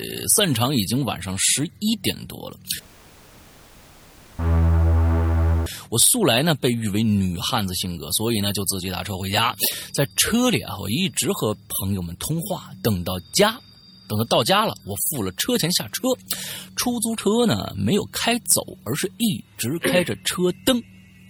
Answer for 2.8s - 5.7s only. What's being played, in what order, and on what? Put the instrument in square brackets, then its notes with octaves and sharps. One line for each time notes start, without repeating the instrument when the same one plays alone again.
[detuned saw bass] E2